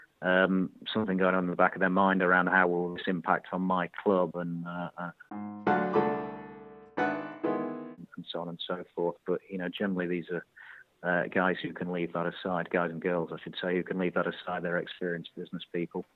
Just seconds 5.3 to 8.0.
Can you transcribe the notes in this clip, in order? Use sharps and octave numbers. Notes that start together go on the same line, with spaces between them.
G#2
D2 D3 F#3 F5 F#5 A5
C2 D3 A3 A4 B5 D6
G#1 D4 B4 E5 F#5
D#3 E3 G#3 B3 E4